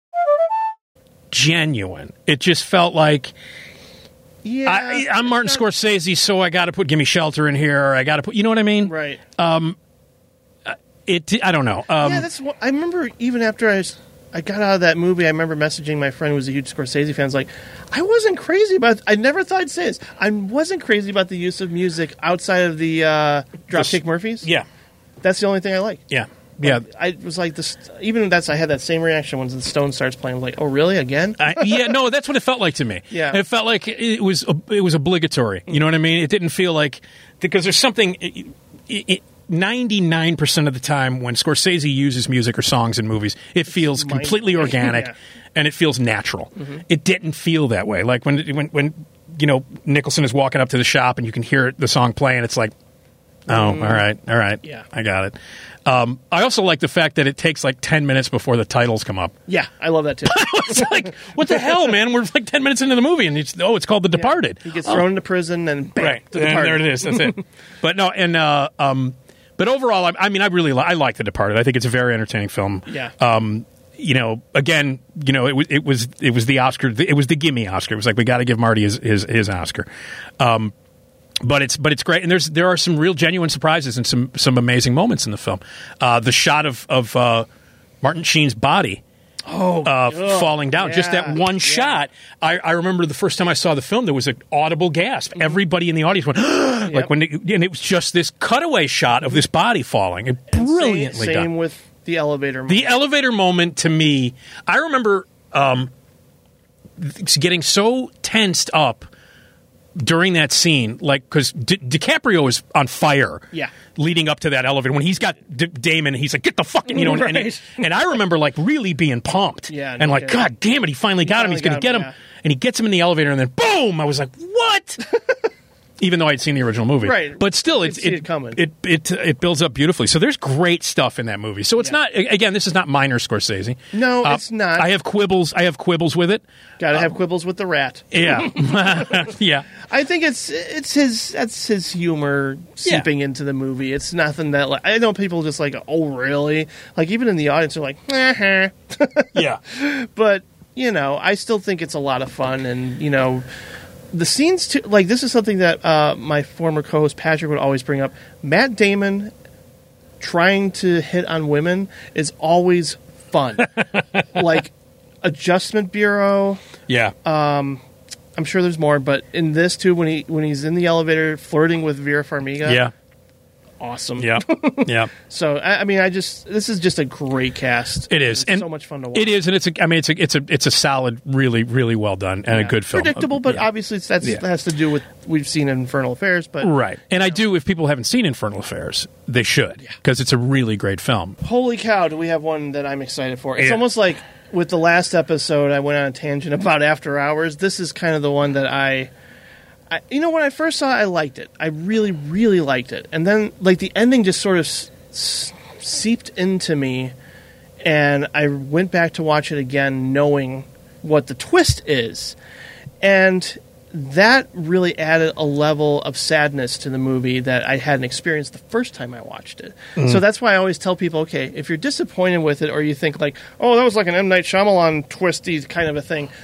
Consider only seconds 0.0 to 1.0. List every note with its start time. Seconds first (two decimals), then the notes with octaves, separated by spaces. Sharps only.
0.13 F5
0.25 D5
0.37 E5
0.49 A5